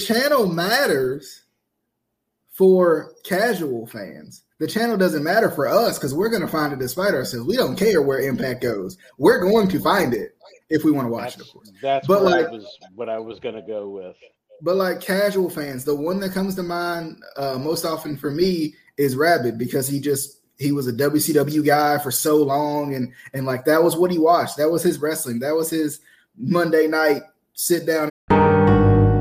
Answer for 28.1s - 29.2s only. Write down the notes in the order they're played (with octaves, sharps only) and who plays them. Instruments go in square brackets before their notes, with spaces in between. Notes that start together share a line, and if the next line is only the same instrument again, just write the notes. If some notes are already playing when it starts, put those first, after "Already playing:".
[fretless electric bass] G2 [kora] D#3 C#4 D4 [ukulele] A#4
[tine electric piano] G#1 G#2 [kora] F#4